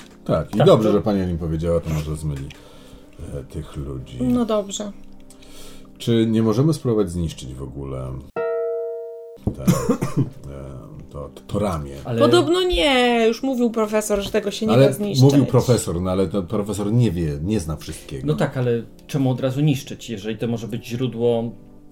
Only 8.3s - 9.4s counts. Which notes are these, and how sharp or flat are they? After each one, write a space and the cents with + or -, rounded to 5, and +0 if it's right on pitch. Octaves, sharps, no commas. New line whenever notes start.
A#4 +0 E5 +0